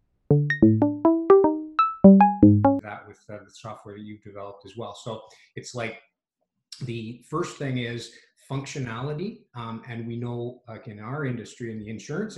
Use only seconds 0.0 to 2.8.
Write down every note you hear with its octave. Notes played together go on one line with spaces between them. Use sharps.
D3
A#6
A2
D4
E4
G4
D#4
E6
G3
G#5
G#2
C#4